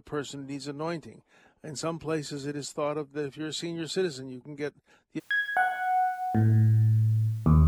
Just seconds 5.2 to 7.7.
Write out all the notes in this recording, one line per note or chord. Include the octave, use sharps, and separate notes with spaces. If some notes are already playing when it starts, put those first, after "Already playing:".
G#6
F#5
A2
D#2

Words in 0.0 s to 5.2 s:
person who needs anointing. In some places, it is thought of that if you're a senior citizen, you can get the